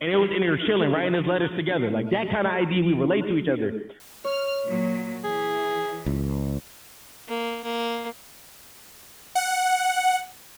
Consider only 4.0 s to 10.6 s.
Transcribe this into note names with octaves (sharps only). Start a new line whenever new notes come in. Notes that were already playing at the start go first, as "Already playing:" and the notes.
C#5 F6
A#2 F#3
E3 G#4
C#2
A#3
A#3
F#5